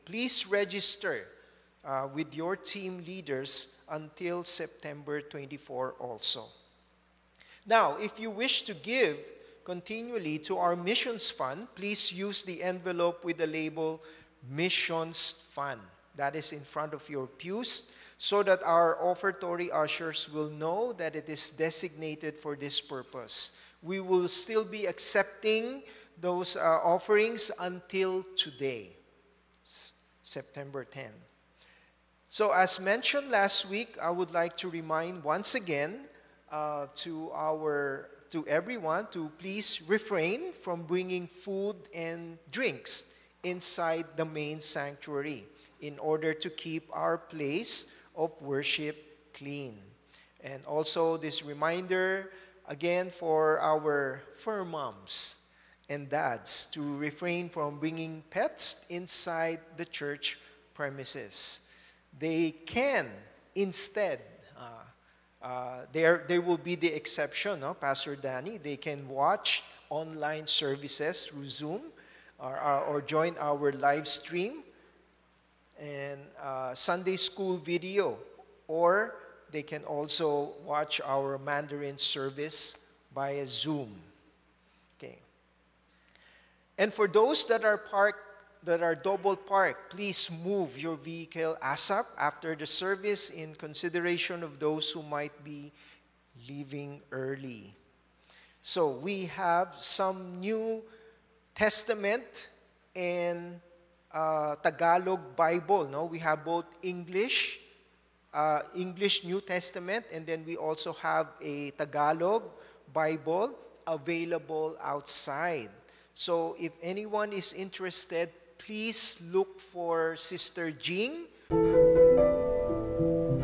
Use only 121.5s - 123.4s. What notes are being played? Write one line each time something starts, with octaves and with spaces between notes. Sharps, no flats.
E3 A4
B4
E3
B4
C4
D5
A3
A2
E3
C3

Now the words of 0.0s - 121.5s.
Please register uh, with your team leaders until September 24 also. Now, if you wish to give continually to our missions fund, please use the envelope with the label Missions Fund. That is in front of your pews so that our offertory ushers will know that it is designated for this purpose. We will still be accepting those uh, offerings until today, September 10. So, as mentioned last week, I would like to remind once again uh, to our to everyone to please refrain from bringing food and drinks inside the main sanctuary in order to keep our place of worship clean. And also this reminder again for our fur moms and dads to refrain from bringing pets inside the church premises they can instead, uh, uh, will be the exception, no? Pastor Danny, they can watch online services through Zoom or, or, or join our live stream and uh, Sunday school video, or they can also watch our Mandarin service via Zoom. Okay. And for those that are parked that are double parked, please move your vehicle ASAP after the service in consideration of those who might be leaving early. So we have some New Testament and uh, Tagalog Bible. No, we have both English, uh, English New Testament, and then we also have a Tagalog Bible available outside. So if anyone is interested, please look for Sister Jean,